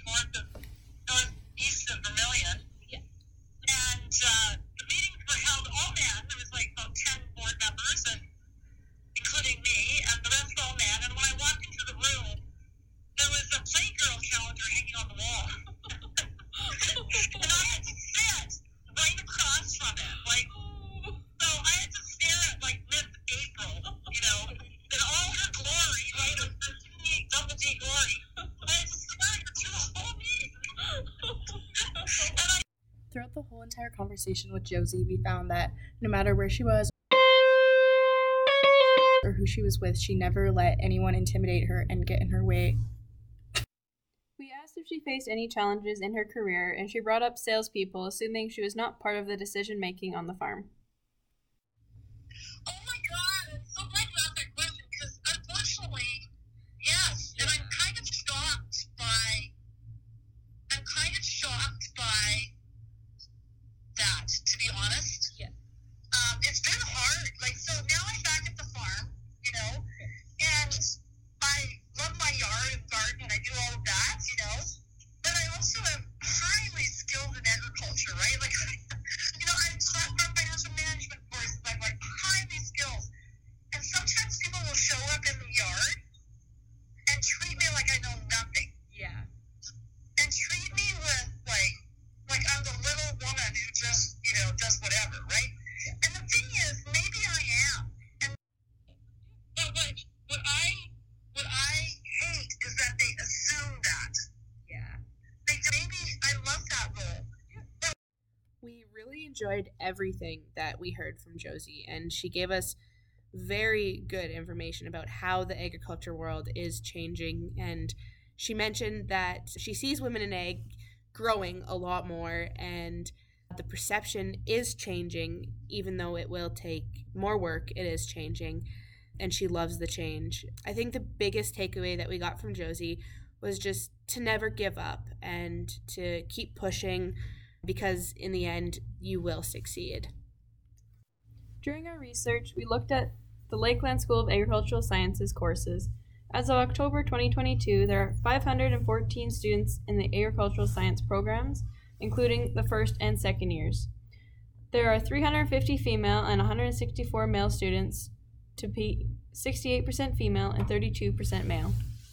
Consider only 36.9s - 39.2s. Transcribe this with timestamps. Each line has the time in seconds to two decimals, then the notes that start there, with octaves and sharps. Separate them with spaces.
37.12 C5
38.47 C#5
38.64 C#5
38.80 C5
38.98 C5